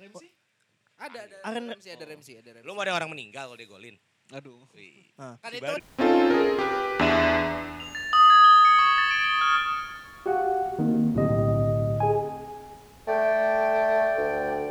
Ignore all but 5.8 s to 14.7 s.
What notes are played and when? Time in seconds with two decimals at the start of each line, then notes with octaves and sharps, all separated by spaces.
5.98 C4 C#4 D#4 F4 A4
6.30 G#4 A#4
6.59 G4 B4
6.99 E2 D4 E5 D#7 E7
7.80 F7
7.95 A6
8.13 D#6
8.30 G#6
8.44 G7
8.65 C#7
8.79 C#6
8.98 A6
9.11 D7
9.24 G7
9.41 F6
10.26 F#4 G4 F5 F#5
10.79 D#3 A#3 C4
11.14 B1 A2 D3 C4 G4 D#5
12.00 G#4 G#5
13.07 A3 D5 G5
14.17 D2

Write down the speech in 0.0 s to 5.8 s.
Ramsey? Ada ada Aaron- Ramsey, ada Ramsey, ada Ramsey. Lu mau ada orang meninggal kalau dia golin? Aduh. Nah, Kan Si itu baru.